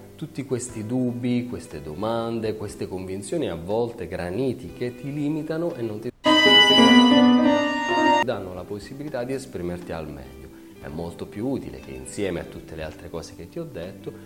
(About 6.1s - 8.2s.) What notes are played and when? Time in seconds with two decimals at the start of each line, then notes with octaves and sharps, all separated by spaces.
6.25 D#4 B5
6.45 G#3
6.70 G#3
6.78 A#3
6.85 B3
7.11 D4
7.15 B3
7.38 D#4
7.45 D4 A#5
7.89 F4
7.97 D#4
8.05 D4